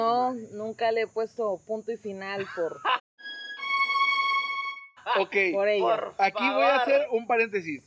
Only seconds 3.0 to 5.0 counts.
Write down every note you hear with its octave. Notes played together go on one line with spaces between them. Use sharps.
G#6
C#6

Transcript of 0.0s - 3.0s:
no, nunca le he puesto punto y final por,